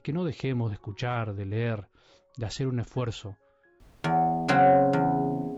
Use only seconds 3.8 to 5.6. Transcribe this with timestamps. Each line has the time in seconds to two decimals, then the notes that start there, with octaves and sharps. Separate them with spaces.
4.04 E2
4.48 C#3 F#3 C4
4.93 E2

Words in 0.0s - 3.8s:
que no dejemos de escuchar, de leer, de hacer un esfuerzo,